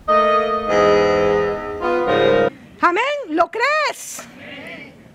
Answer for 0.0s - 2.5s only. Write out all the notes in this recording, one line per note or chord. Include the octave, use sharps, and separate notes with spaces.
A3 A#3 D#5
E2 G#2 D#5
B3 F4
G#2 C#3 F3 G3 A#4